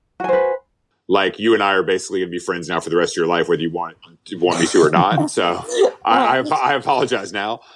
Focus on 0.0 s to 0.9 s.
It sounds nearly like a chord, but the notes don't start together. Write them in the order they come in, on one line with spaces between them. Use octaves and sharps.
F#4 G#5 C5 B4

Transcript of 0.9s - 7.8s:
like you and I are basically gonna be friends now for the rest of your life, whether you want want me to or not. So I, I I apologize now.